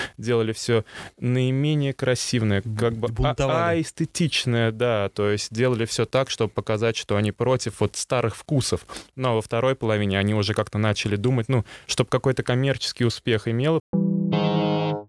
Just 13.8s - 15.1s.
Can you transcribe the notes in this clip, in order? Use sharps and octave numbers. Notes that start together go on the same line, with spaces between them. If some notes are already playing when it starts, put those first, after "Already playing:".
E3 G3
G#2 D#3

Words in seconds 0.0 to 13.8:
делали все наименее красивное, как бы а, а эстетичное, да, то есть делали все так, чтобы показать, что они против вот старых вкусов. Но во второй половине они уже как-то начали думать, ну, чтобы какой-то коммерческий успех имело